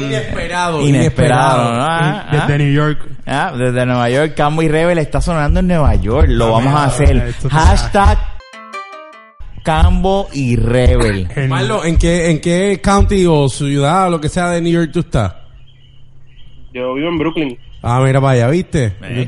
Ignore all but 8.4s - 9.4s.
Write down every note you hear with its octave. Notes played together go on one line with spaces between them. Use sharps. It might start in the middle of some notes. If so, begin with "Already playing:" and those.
Already playing: C5 C6
A3
G4 D5 D6
D#4
A3